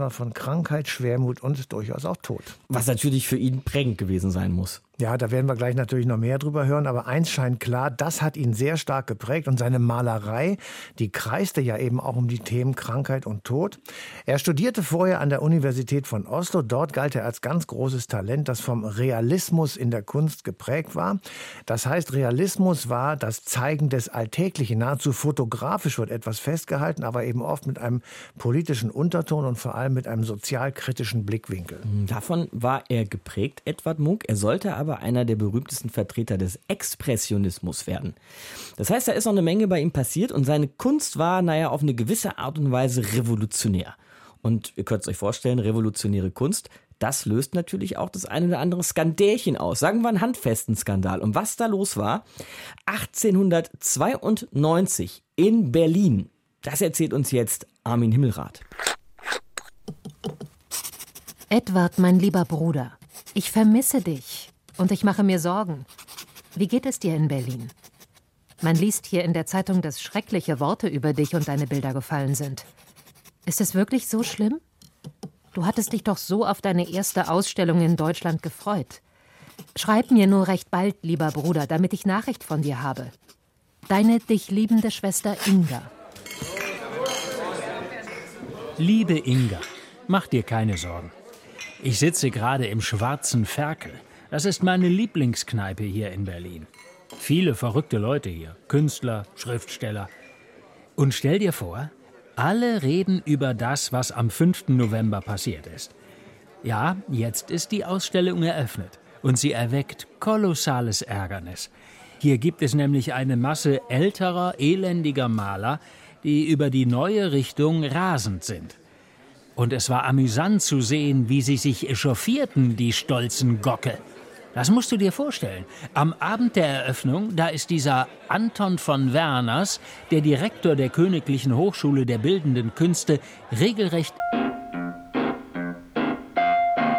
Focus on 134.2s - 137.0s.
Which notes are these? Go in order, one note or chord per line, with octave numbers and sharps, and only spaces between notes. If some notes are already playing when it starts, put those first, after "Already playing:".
Already playing: F5
C3 D#3 A#3
F2
C3 D#3 A#3
F2
C3 D#3 A#3
F2 F5
C3 D#3 A#3 F5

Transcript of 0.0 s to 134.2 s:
war von Krankheit, Schwermut und durchaus auch Tod. Was natürlich für ihn prägend gewesen sein muss. Ja, da werden wir gleich natürlich noch mehr drüber hören, aber eins scheint klar, das hat ihn sehr stark geprägt und seine Malerei, die kreiste ja eben auch um die Themen Krankheit und Tod. Er studierte vorher an der Universität von Oslo, dort galt er als ganz großes Talent, das vom Realismus in der Kunst geprägt war. Das heißt, Realismus war das Zeigen des Alltäglichen, nahezu fotografisch wird etwas festgehalten, aber eben oft mit einem politischen Unterton und vor allem mit einem sozialkritischen Blickwinkel. Davon war er geprägt, Edward Munk. Er sollte aber einer der berühmtesten Vertreter des Expressionismus werden. Das heißt, da ist noch eine Menge bei ihm passiert und seine Kunst war, naja, auf eine gewisse Art und Weise revolutionär. Und ihr könnt es euch vorstellen, revolutionäre Kunst, das löst natürlich auch das eine oder andere Skandälchen aus. Sagen wir einen handfesten Skandal. Und was da los war, 1892 in Berlin, das erzählt uns jetzt Armin Himmelrath. Edward, mein lieber Bruder, ich vermisse dich und ich mache mir Sorgen. Wie geht es dir in Berlin? Man liest hier in der Zeitung, dass schreckliche Worte über dich und deine Bilder gefallen sind. Ist es wirklich so schlimm? Du hattest dich doch so auf deine erste Ausstellung in Deutschland gefreut. Schreib mir nur recht bald, lieber Bruder, damit ich Nachricht von dir habe. Deine dich liebende Schwester Inga. Liebe Inga, mach dir keine Sorgen. Ich sitze gerade im Schwarzen Ferkel. Das ist meine Lieblingskneipe hier in Berlin. Viele verrückte Leute hier, Künstler, Schriftsteller. Und stell dir vor, alle reden über das, was am 5. November passiert ist. Ja, jetzt ist die Ausstellung eröffnet und sie erweckt kolossales Ärgernis. Hier gibt es nämlich eine Masse älterer, elendiger Maler, die über die neue Richtung rasend sind. Und es war amüsant zu sehen, wie sie sich echauffierten, die stolzen Gocke. Das musst du dir vorstellen. Am Abend der Eröffnung, da ist dieser Anton von Werners, der Direktor der Königlichen Hochschule der Bildenden Künste, regelrecht